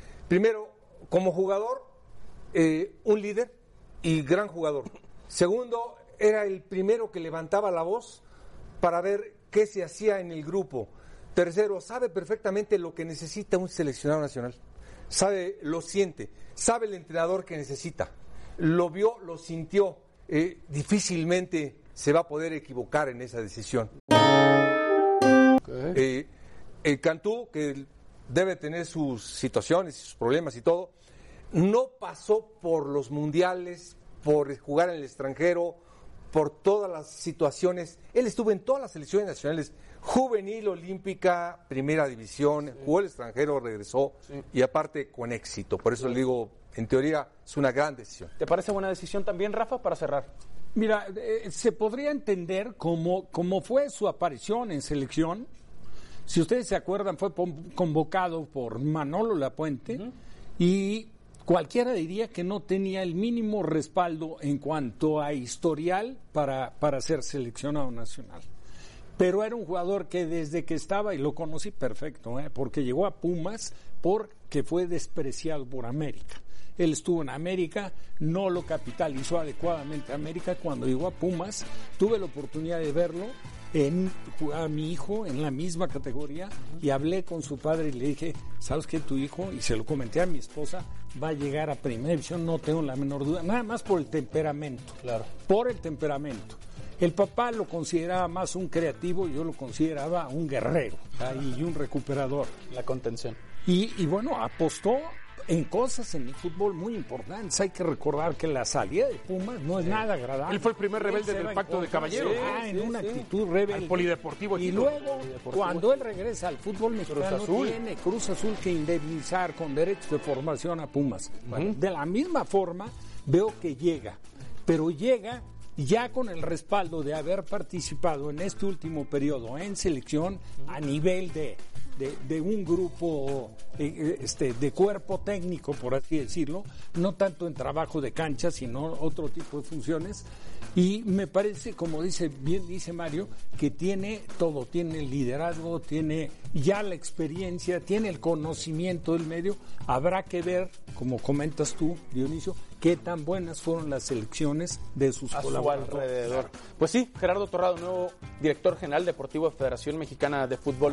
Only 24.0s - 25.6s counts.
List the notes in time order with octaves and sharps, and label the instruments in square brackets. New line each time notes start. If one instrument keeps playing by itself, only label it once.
[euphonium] C#3 [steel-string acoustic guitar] D#4 A4
[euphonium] G4
[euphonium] C4 [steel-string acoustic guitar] G4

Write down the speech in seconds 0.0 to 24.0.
Primero, como jugador, eh, un líder y gran jugador. Segundo, era el primero que levantaba la voz para ver qué se hacía en el grupo. Tercero, sabe perfectamente lo que necesita un seleccionado nacional. Sabe, lo siente. Sabe el entrenador que necesita. Lo vio, lo sintió. Eh, difícilmente se va a poder equivocar en esa decisión.